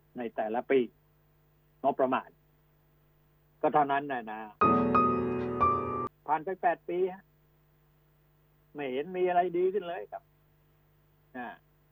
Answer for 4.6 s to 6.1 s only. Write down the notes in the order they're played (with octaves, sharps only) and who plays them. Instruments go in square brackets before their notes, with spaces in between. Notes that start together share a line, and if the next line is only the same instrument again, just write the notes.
[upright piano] E2 B2 F#3 A3 [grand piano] D#6
[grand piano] D#6
D6